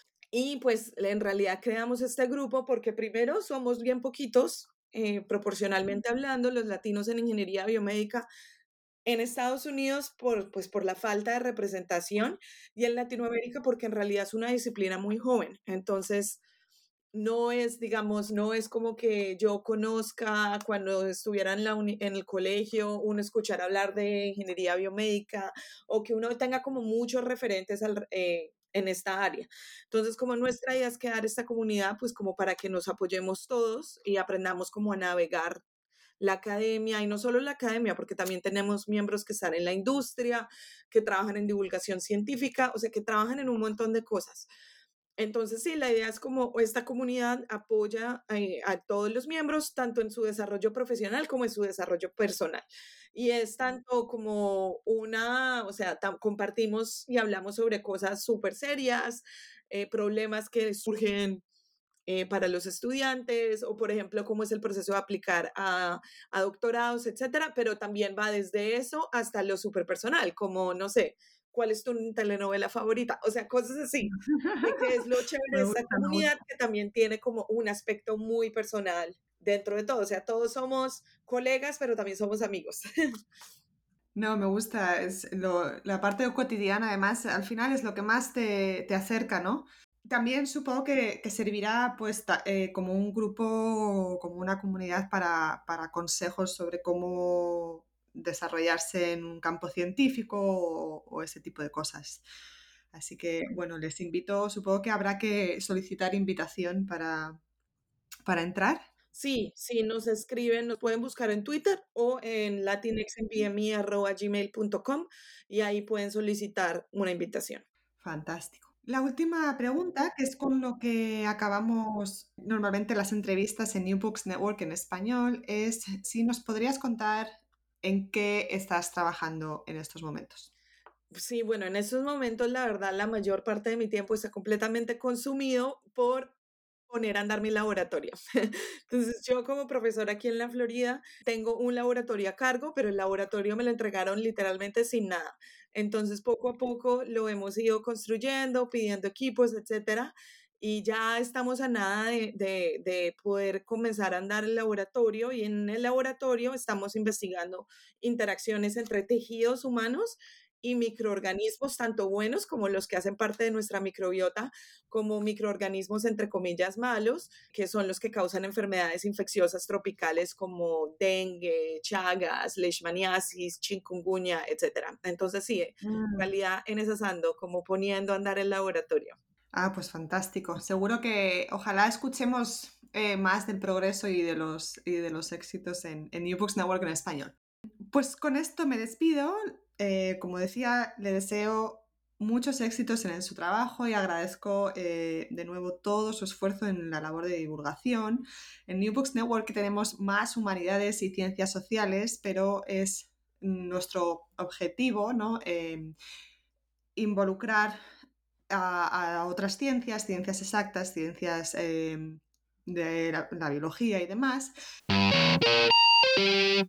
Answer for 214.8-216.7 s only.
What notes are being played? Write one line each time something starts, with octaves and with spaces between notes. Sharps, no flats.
G2
E2 C#5
A#4 D5
A#5
C5
G3 G4